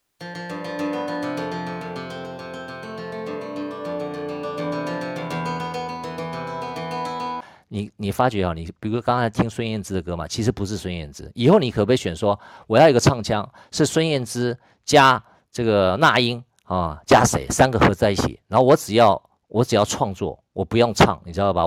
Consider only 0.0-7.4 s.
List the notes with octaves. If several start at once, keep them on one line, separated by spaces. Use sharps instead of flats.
F3
F3
G2
F3
G2
B3
F3
C3
F2
F3
C3
F2
C3
C4
C4
C3
C4
C3
A3
F3
A3
G2
A3
G2
D4
F2
D3
F2
G3
D4
E2
C3
F3
C3
E2
E2
B3
B3
B3
B3
E3
E3
C3
E4
B3
E3
B3
E4
B3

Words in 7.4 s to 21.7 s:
你你发觉啊，你比如刚才听孙燕姿的歌嘛，其实不是孙燕姿。以后你可不可以选说，我要一个唱腔是孙燕姿加这个那英啊，加谁三个合在一起，然后我只要我只要创作，我不用唱，你知道吧？